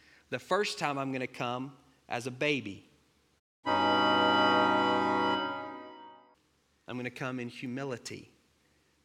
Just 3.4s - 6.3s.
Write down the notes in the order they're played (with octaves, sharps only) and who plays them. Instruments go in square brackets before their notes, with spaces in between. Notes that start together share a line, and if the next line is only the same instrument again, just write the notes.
[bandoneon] G2 B2 C#4 D#4 B5